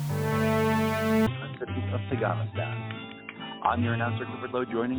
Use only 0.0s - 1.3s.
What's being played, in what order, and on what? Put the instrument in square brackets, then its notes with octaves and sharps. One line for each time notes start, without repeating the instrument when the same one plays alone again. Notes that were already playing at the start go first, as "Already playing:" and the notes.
Already playing: [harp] D3 A#3
[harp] G2 [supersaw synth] A3
[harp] G2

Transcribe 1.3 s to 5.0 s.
Twin Cities of Afghanistan. I'm your announcer, Clifford Lowe, joining